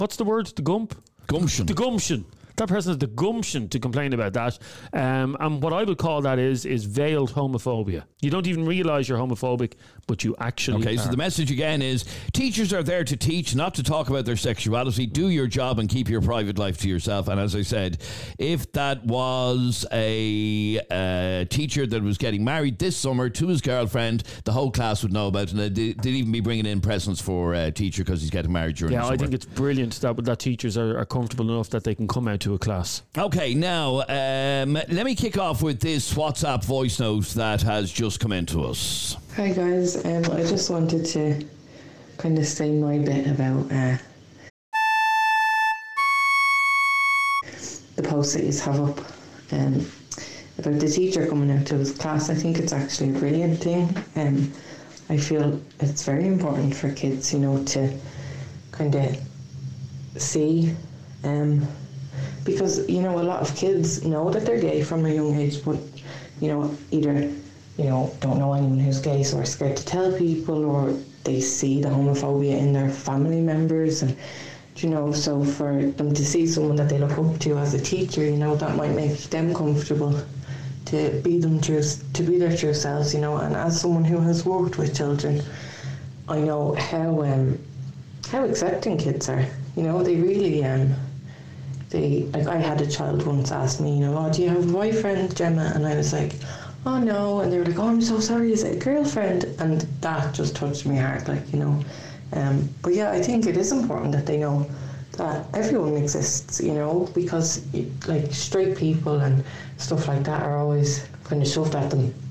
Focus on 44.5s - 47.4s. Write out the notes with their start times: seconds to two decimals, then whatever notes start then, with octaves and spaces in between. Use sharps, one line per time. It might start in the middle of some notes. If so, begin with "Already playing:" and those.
44.74 A5
45.97 C#6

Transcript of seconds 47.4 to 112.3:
the post that you have up um, about the teacher coming out to his class. I think it's actually a brilliant thing. Um, I feel it's very important for kids, you know, to kind of see, um, because you know a lot of kids know that they're gay from a young age, but you know either you know don't know anyone who's gay, so are scared to tell people, or they see the homophobia in their family members, and you know so for them to see someone that they look up to as a teacher, you know that might make them comfortable to be them true, to be their true selves, you know. And as someone who has worked with children, I know how um, how accepting kids are. You know, they really um, they like. I had a child once ask me, you know, oh, do you have a boyfriend, Gemma? And I was like, oh no. And they were like, oh, I'm so sorry. Is it a girlfriend? And that just touched my heart, like you know. Um, but yeah, I think it is important that they know that everyone exists, you know, because like straight people and stuff like that are always kind of shoved at them